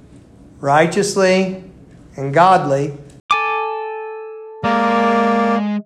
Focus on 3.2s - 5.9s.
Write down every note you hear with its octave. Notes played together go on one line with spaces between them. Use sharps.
A4 G#5 D6
G#3 A#3 A#4 D5